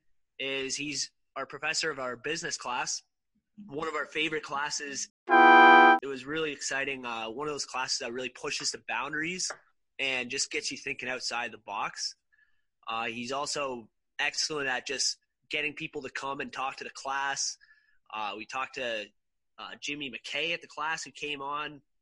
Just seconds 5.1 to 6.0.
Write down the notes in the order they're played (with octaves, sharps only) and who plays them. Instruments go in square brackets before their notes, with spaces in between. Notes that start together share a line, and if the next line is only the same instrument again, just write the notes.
[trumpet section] B3 E4 F4 G#4 G5